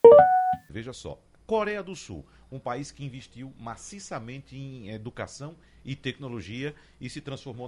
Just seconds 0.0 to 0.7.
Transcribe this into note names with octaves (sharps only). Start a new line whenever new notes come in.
A#4
D5
F#5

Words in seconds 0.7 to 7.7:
Veja só, Coreia do Sul, um país que investiu maciçamente em educação e tecnologia e se transformou